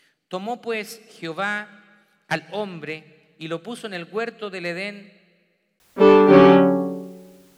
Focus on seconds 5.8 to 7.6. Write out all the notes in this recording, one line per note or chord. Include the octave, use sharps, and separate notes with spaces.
G3 D4 A4
D3 F#3 C#4 G4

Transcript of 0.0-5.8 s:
tomó pues Jehová al hombre y lo puso en el huerto del Edén